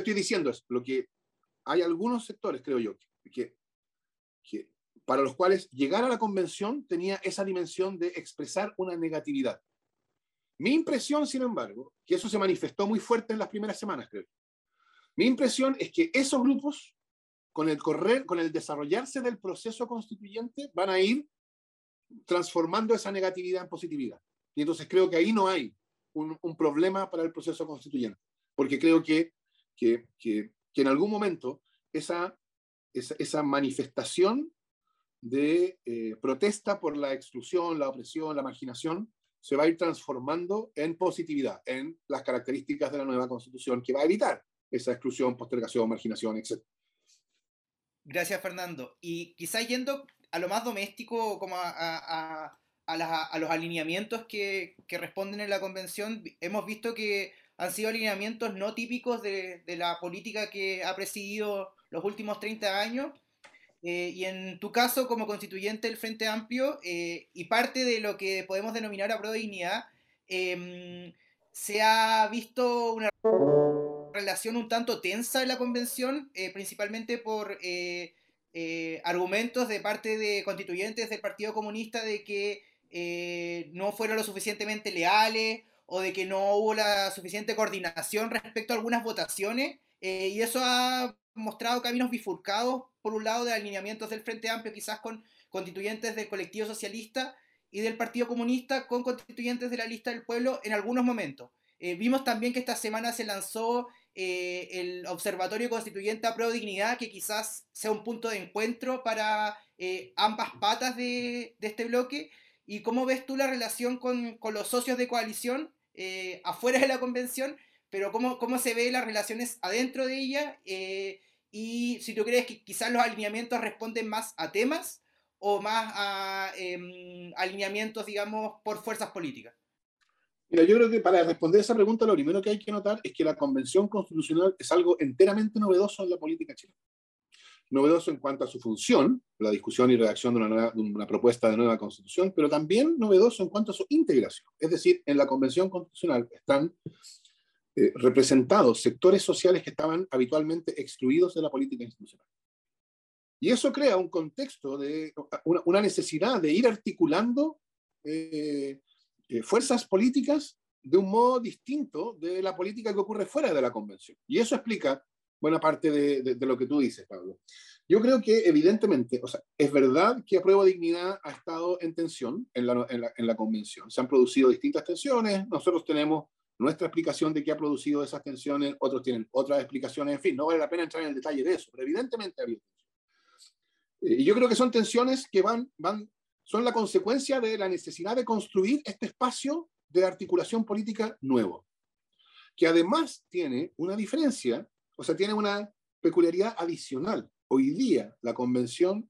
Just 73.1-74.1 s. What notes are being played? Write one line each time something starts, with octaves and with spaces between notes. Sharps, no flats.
A3
F#3
C#3
D3